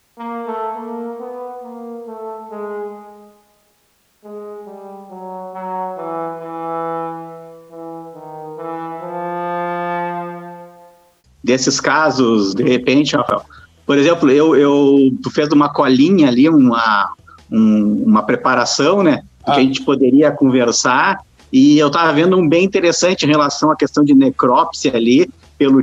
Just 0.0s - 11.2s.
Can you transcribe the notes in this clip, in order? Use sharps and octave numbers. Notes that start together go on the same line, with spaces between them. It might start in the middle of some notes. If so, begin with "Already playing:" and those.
A#3
A3
A#3
B3
A#3
A3
G#3
G#3
G3
F#3
F#3
E3
E3
E3
D#3
E3
F3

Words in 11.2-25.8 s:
desses casos, de repente, Rafael. Por exemplo, eu, eu tu fez uma colinha ali, uma, um, uma preparação, né? Ah. Que a gente poderia conversar. E eu estava vendo um bem interessante em relação à questão de necrópsia ali, pelo